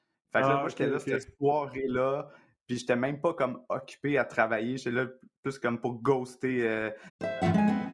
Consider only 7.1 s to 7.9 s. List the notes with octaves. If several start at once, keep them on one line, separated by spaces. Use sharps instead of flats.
C5 E5
E2 A2 F4 E5 F#5
G#3 G#5
B3 C4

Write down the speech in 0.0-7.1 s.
Fait que là, ah, moi, j'étais là cette soirée-là. Puis j'étais même pas comme occupé à travailler. J'étais là plus comme pour ghoster euh,